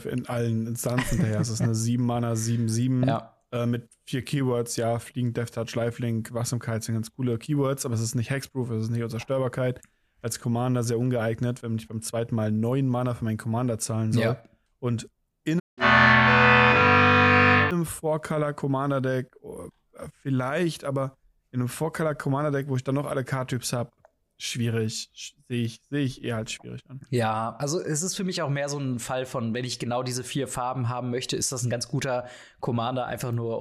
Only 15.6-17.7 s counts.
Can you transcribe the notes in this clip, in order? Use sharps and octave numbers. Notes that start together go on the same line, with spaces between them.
E2 B2 A3 D5
B4
G2 D3 G3 B3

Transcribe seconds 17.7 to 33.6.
einem Four-Color-Commander-Deck, oh, vielleicht, aber in einem Four-Color-Commander-Deck, wo ich dann noch alle Card-Typs habe, schwierig, sehe ich, sehe ich eher halt schwierig an. Ja, also es ist für mich auch mehr so ein Fall von, wenn ich genau diese vier Farben haben möchte, ist das ein ganz guter Commander, einfach nur